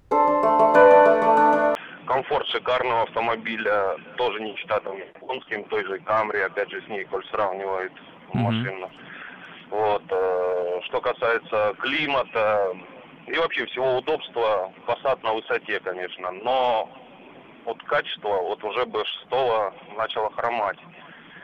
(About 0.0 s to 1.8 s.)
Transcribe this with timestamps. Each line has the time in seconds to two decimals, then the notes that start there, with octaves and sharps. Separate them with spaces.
0.11 D4 A4 C5
0.27 D4
0.43 A3
0.59 A3
0.74 D4 B4 D5
0.91 D4
1.05 A3
1.22 A3
1.37 D4
1.53 D4